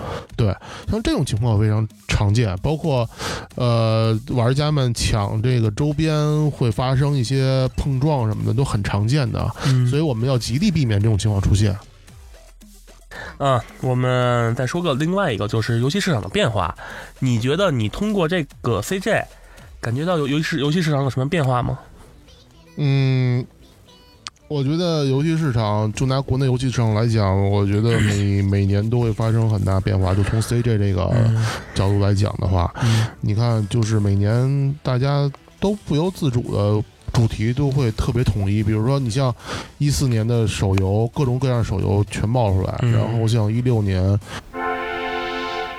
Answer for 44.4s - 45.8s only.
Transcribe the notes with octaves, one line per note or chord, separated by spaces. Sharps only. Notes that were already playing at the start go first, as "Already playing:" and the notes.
C4 F4 A4 F#5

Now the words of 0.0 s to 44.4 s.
对，像这种情况非常常见。包括呃，玩家们抢这个周边会发生一些碰撞什么的，都很常见的。嗯所以我们要极力避免这种情况出现。啊，我们再说个另外一个，就是游戏市场的变化。你觉得你通过这个 CJ 感觉到游游戏市游戏市场有什么变化吗？嗯，我觉得游戏市场，就拿国内游戏市场来讲，我觉得每每年都会发生很大变化。就从 CJ 这个 角度来讲的话，嗯你看，就是每年大家都不由自主的主题都会特别统一。比如说，你像一四年的手游，各种各样的手游全冒出来，嗯然后像一六年